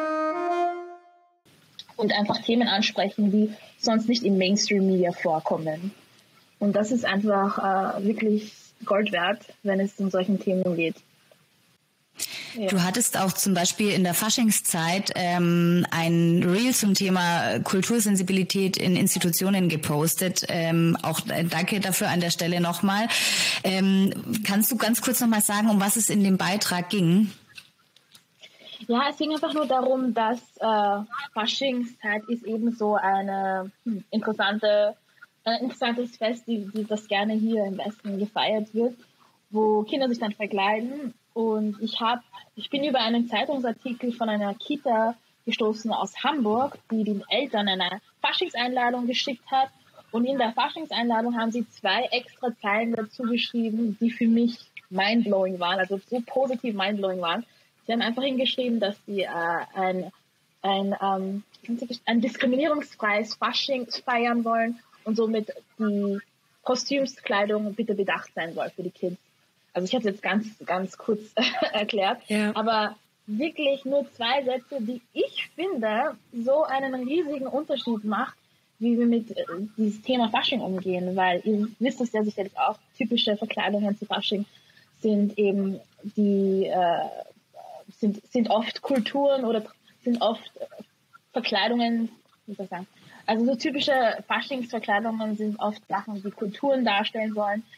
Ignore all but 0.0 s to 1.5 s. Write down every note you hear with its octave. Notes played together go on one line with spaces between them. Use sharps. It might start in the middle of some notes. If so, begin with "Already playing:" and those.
Already playing: D#4
F4
F4